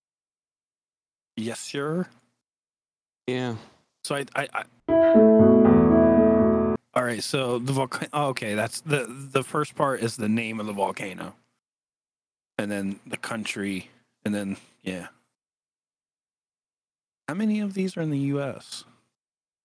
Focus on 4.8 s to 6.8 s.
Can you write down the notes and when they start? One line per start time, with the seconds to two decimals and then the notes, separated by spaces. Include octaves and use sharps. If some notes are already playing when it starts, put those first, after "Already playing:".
4.88 E4
5.14 A3
5.39 B2
5.65 E2
5.90 E4
6.16 A3
6.40 B2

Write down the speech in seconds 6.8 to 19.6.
all right. So the volcano. Oh, okay, that's the the first part is the name of the volcano, and then the country, and then yeah. How many of these are in the U.S.?